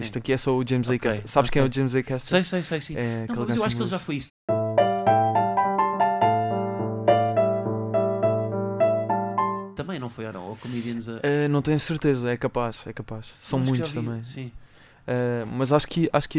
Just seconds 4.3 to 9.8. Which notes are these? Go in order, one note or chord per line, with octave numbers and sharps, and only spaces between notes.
A2 E5
G3 D5 F5
A2 E5 G5
G3 F5 A5
G5 B5
G3
A5 C6
G3
F5 A5
A2 F5 A5
G3
A2
A2 D5 F5
G3 E5
A2
G3 E5
A2 E5
G3
A2 E5
G3 F5 A5
G3 A5 C6